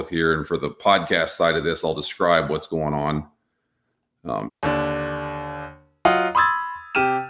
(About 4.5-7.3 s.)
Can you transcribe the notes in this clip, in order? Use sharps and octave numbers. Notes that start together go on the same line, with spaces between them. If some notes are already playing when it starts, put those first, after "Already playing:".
D#2 D3 D4
F#3 F4 D#5 F5 F#5
B5 C6 D#6 E6 G#6 A6
C3 G4 F6 D#7 E7